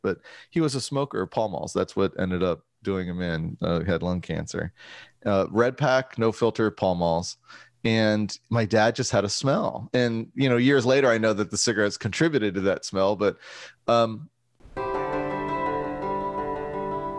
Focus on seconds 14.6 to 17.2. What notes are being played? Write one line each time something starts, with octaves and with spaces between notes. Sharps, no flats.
E4 G4 C5
D3 A4 D5
D3 C5 E5
G3 C5 E5
E4 C5 E5
D3
D3
G3
E4
D3
D3
G3
E4